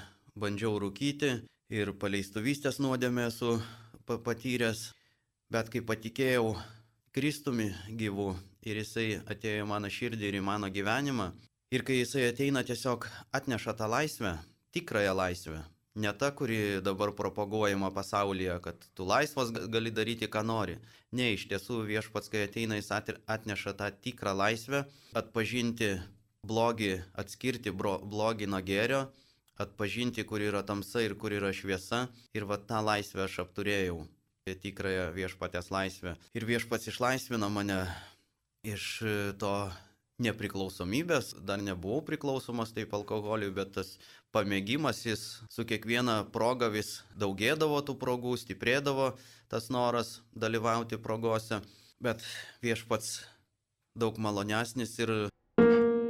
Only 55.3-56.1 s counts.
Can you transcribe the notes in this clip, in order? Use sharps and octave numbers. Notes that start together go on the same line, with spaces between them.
A#3